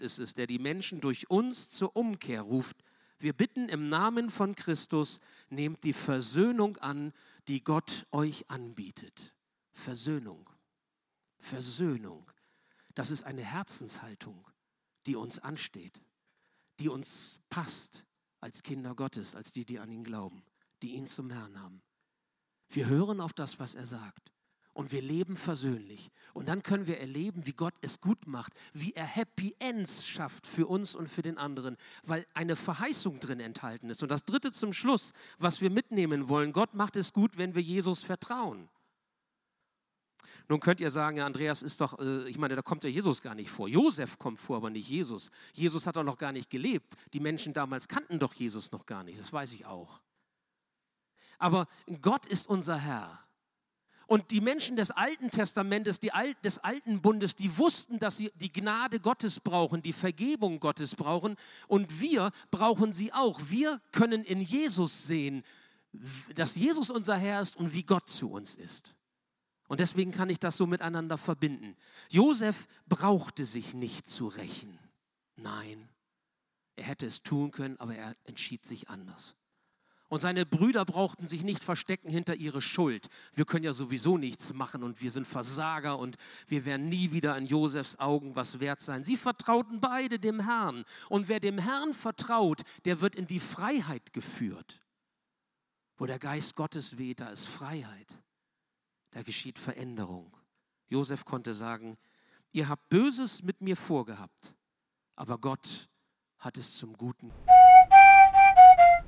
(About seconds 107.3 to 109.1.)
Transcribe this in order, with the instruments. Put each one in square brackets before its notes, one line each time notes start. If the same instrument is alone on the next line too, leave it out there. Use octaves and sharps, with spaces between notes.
[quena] F#5
G5
G5
F#5
F5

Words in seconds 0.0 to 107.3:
ist es, der die Menschen durch uns zur Umkehr ruft wir bitten im Namen von Christus, nehmt die Versöhnung an, die Gott euch anbietet. Versöhnung. Versöhnung. Das ist eine Herzenshaltung, die uns ansteht, die uns passt als Kinder Gottes, als die, die an ihn glauben, die ihn zum Herrn haben. Wir hören auf das, was er sagt und wir leben versöhnlich. Und dann können wir erleben, wie Gott es gut macht, wie er Happy Ends schafft für uns und für den anderen, weil eine Verheißung drin enthalten ist. Und das Dritte zum Schluss, was wir mitnehmen wollen, Gott macht es gut, wenn wir Jesus vertrauen. Nun könnt ihr sagen, ja, Andreas ist doch, äh, ich meine, da kommt ja Jesus gar nicht vor. Josef kommt vor, aber nicht Jesus. Jesus hat doch noch gar nicht gelebt. Die Menschen damals kannten doch Jesus noch gar nicht, das weiß ich auch. Aber Gott ist unser Herr. Und die Menschen des Alten Testamentes, Al des Alten Bundes, die wussten, dass sie die Gnade Gottes brauchen, die Vergebung Gottes brauchen. Und wir brauchen sie auch. Wir können in Jesus sehen, dass Jesus unser Herr ist und wie Gott zu uns ist. Und deswegen kann ich das so miteinander verbinden. Josef brauchte sich nicht zu rächen. Nein, er hätte es tun können, aber er entschied sich anders. Und seine Brüder brauchten sich nicht verstecken hinter ihre Schuld. Wir können ja sowieso nichts machen und wir sind Versager und wir werden nie wieder in Josefs Augen was wert sein. Sie vertrauten beide dem Herrn. Und wer dem Herrn vertraut, der wird in die Freiheit geführt. Wo der Geist Gottes weht, da ist Freiheit. Da geschieht Veränderung. Josef konnte sagen, ihr habt Böses mit mir vorgehabt, aber Gott hat es zum Guten